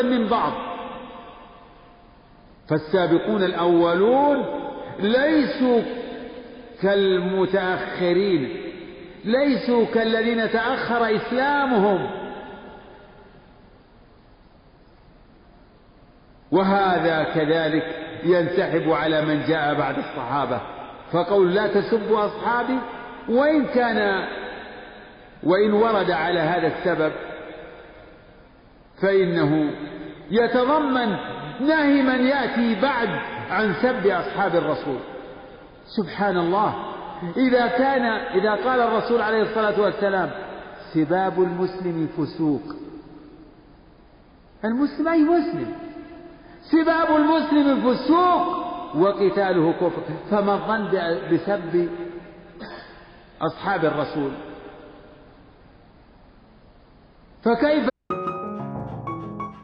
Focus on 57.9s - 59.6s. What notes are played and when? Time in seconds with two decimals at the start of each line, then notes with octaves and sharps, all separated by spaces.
58.10 F#3 D#6
58.26 F#3 D#6
58.43 G#3
58.59 C#3
58.75 A#1
58.91 A#1
59.07 E3 C#6
59.23 G#3
59.40 C#6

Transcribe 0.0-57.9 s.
من بعض. فالسابقون الأولون ليسوا كالمتأخرين ليسوا كالذين تأخر إسلامهم. وهذا كذلك ينسحب على من جاء بعد الصحابة. فقول لا تسبوا أصحابي وإن كان وإن ورد على هذا السبب فإنه يتضمن نهي من يأتي بعد عن سب أصحاب الرسول. سبحان الله إذا كان إذا قال الرسول عليه الصلاة والسلام سباب المسلم فسوق. المسلم أي مسلم. سباب المسلم فسوق وقتاله كفر. فما الظن بسب أصحاب الرسول؟ فكيف